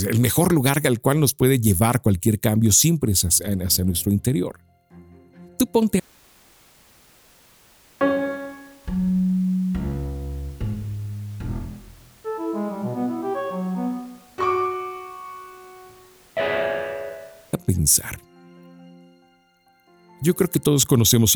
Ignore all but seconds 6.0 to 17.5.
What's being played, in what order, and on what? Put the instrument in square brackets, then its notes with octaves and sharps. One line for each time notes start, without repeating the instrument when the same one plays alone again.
[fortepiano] C#4
[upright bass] F#3
C#2
G#2
E1
[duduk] A4
E4
G#3
G3
B2
B3
E4
G4
C#5
F#3
B3
[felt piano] F#4 C#6 D6
[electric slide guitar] G#4 B4 C#5 D5 E5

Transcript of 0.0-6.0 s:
el mejor lugar al cual nos puede llevar cualquier cambio siempre es hacia, hacia nuestro interior. Tú ponte